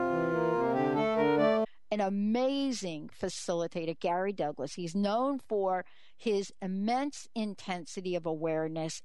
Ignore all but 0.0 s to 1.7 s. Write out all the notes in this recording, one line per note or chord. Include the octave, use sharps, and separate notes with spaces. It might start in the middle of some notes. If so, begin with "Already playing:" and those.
Already playing: C3 F4
E3
A#3
C3
D3 G4
A3 A4
D3 A#4
A3 D5